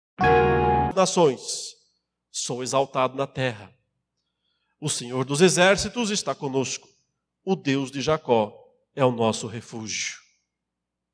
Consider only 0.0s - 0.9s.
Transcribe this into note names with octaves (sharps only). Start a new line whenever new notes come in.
D#2 C#3 G3 F4 F#4 A#4 G#5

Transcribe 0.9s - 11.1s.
nações, sou exaltado na terra. O Senhor dos exércitos está conosco. O Deus de Jacó é o nosso refúgio.